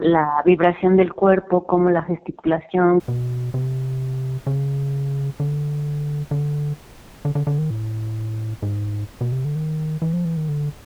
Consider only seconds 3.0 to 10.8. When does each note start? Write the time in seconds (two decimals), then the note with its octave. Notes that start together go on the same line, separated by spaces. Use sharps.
3.08 B2
3.54 C3
4.47 C#3
5.40 D3
6.31 D3
7.25 D3
7.35 D3
7.47 D3
7.58 D#3
7.70 A2
8.62 G#2
9.21 B2
9.32 C3
9.45 D3
9.55 D#3
10.02 E3
10.13 F3
10.25 E3
10.37 D#3
10.48 D3